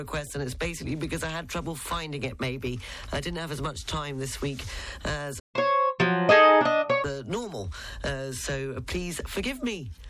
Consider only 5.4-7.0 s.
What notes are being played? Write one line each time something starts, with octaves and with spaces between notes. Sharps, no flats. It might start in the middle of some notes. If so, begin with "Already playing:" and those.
C5 C#5
F3 F#3
D#4 G#4 A4 D#5
D4 D#5
C#5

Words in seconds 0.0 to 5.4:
request, and it's basically because I had trouble finding it. Maybe I didn't have as much time this week as